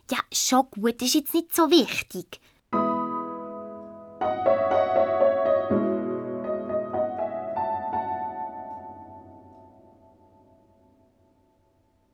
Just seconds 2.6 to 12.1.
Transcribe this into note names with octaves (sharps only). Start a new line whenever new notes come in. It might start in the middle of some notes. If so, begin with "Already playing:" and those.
E3 G#3 B3 E4 B5 D#6
D#5 F#5
C#5 E5
D#5 F#5
C#5 E5
C#5
D#5
B2 G#3 C#4 E4
D#5
D#5
D#5 F#5
E5 G#5
F#5 A5
F#5 A5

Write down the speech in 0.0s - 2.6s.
Ja, schon gut, ist jetzt nicht so wichtig.